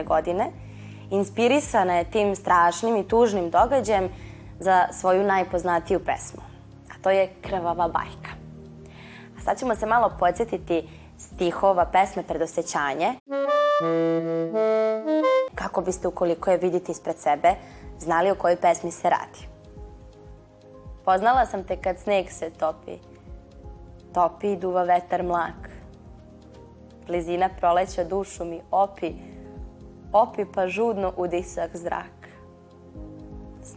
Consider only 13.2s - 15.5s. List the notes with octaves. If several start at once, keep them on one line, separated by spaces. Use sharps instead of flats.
C#4
D5
E3
E3
A3
D#4
C5